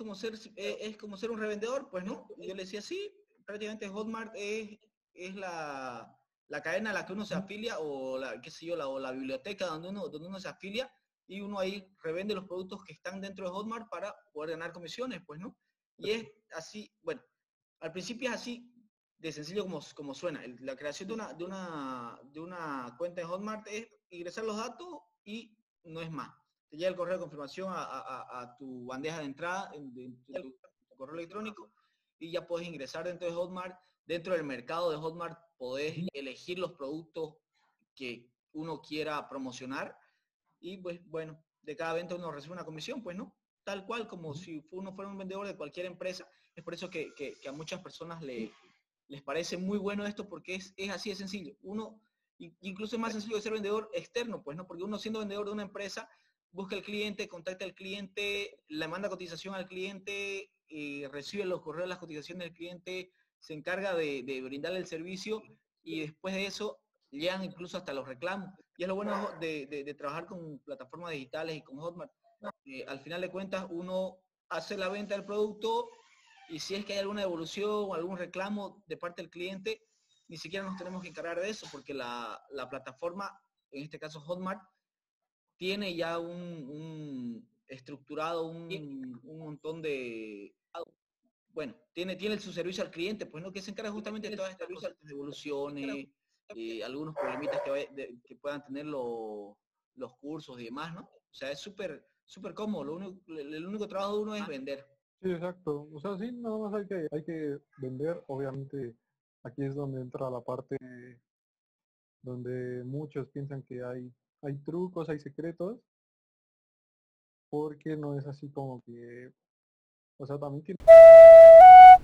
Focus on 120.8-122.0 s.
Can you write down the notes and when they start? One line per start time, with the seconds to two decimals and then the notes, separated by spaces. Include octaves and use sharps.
120.88 E5
121.61 F#5